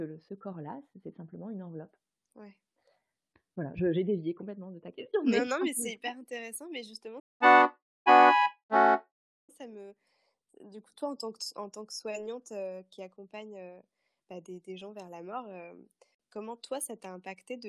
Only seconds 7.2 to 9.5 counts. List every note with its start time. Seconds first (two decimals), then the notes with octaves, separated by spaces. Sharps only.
7.42 B3 D4 F#4 F#5 A5
8.07 B3 D4 F#4 G#5 B5
8.71 A3 C#4 F#4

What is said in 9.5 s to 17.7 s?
ça me. Du coup, toi, en tant que, en tant que soignante euh, qui accompagne euh, bah, des, des, gens vers la mort, euh, comment toi, ça t'a impacté de